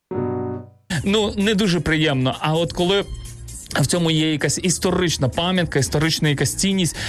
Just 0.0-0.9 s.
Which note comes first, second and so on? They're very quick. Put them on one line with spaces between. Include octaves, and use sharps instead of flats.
F#3 G2 B2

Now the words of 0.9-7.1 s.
Ну не дуже приємно. А от коли. В цьому є якась історична пам'ятка, історична якась цінність.